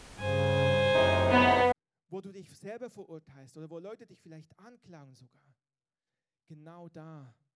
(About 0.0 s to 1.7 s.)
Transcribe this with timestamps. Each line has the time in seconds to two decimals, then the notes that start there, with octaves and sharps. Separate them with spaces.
0.19 G2 C#3 C5 G#5
0.94 F#2 A2 C3 D#4
1.33 B3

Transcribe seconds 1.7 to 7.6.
wo du dich selber verurteilst oder wo Leute dich vielleicht anklagen sogar, genau da